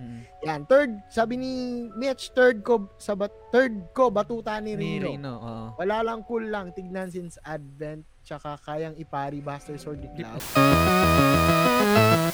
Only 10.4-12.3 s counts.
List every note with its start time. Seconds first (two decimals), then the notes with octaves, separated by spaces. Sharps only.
10.55 C#3 D#5
10.71 E2
10.87 F#3
11.02 E2
11.18 C#3
11.33 E2
11.49 E3
11.65 B3
11.80 G#3
11.95 A2 E5
12.11 E3